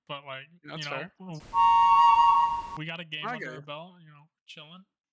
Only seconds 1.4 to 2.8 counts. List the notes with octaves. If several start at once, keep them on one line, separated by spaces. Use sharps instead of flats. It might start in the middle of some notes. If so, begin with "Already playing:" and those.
A#5 C#6